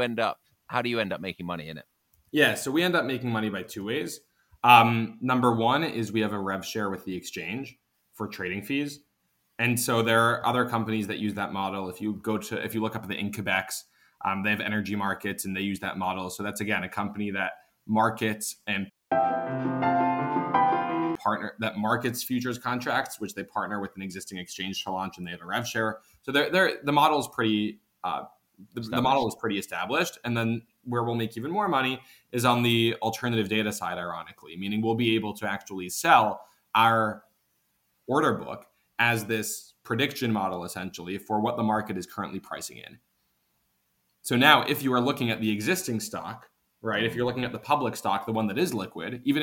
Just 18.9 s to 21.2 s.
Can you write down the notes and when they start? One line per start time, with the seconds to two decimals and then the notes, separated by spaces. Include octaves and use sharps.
19.12 F3 E5 G5
19.29 B3
19.46 C3
19.65 F3
19.82 C4 F5 A5
20.00 F4
20.19 D3
20.36 F3
20.54 B3 G5 B5
20.72 F4
20.89 E3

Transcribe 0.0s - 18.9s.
end up how do you end up making money in it? Yeah, so we end up making money by two ways. Um, number one is we have a rev share with the exchange for trading fees. And so there are other companies that use that model. If you go to, if you look up the Incubex, um, they have energy markets and they use that model. So that's again a company that markets and